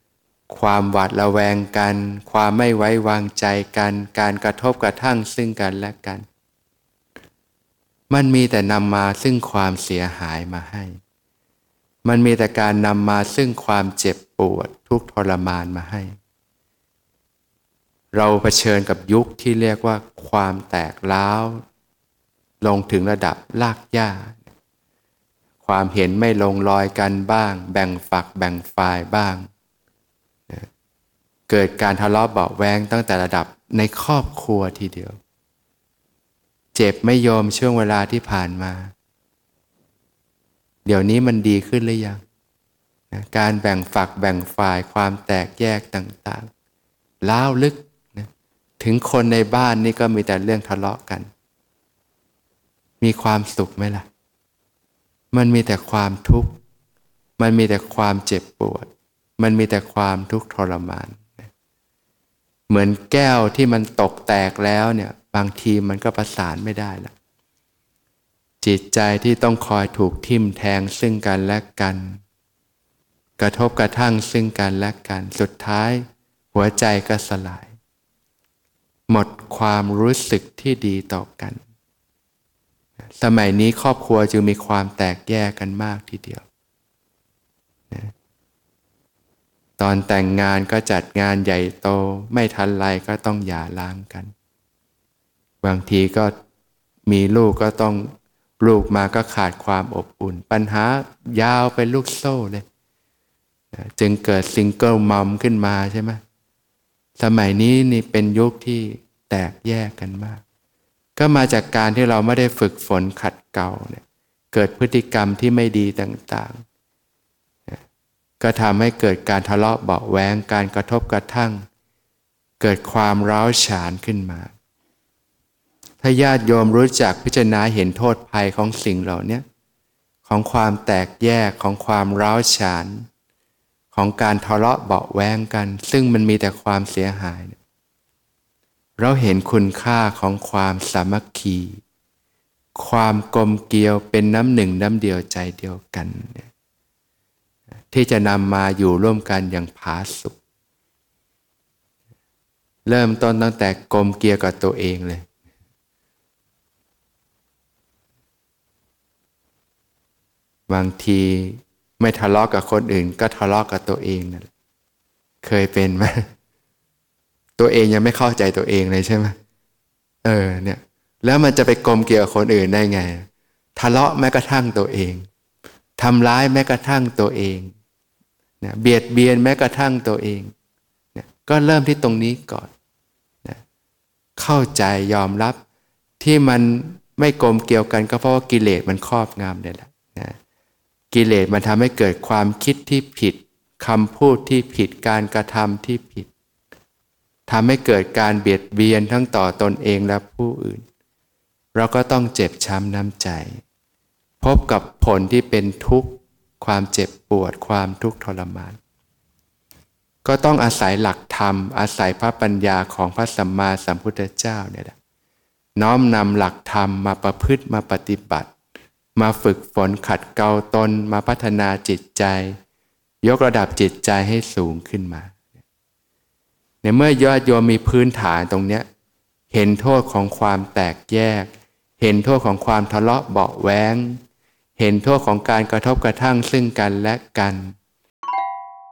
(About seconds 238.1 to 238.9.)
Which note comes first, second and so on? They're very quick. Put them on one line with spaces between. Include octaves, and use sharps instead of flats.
C#6 B5 G5 F5